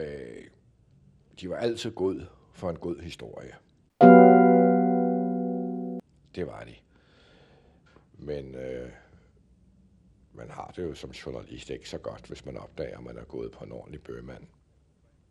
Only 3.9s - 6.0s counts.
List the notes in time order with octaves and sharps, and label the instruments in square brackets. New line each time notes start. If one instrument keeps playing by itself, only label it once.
[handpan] F#3 B3 G4 B4 F5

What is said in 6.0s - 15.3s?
Det var de. Men øh, man har det jo som journalist ikke så godt, hvis man opdager, at man er gået på en ordentlig bøgemand.